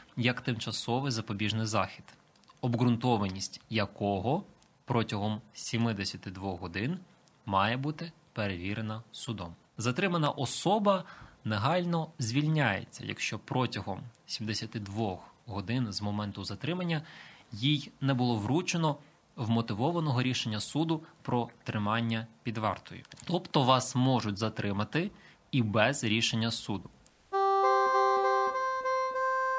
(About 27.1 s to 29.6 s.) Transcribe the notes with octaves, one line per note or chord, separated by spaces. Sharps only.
G4
C5
G4
C5
C5
C5
C5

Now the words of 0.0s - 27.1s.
як тимчасовий запобіжний захід, обґрунтованість якого протягом 72 годин має бути перевірена судом. Затримана особа негайно звільняється, якщо протягом 72 годин з моменту затримання їй не було вручено вмотивованого рішення суду про тримання під вартою. Тобто вас можуть затримати і без рішення суду.